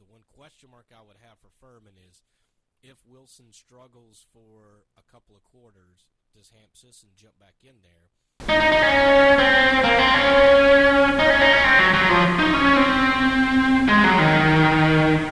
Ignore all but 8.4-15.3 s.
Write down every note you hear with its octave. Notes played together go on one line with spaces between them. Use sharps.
D#4
D#4
D#4
C#4
C4
A#3
C4
C#4
D#4
C#4
D#4
C#4
C4
F#3
F#3
F3
D#4
C#4
C4
G#3
F#3
D#3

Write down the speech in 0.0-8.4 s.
The one question mark I would have for Furman is if Wilson struggles for a couple of quarters, does Hamp Sisson jump back in there?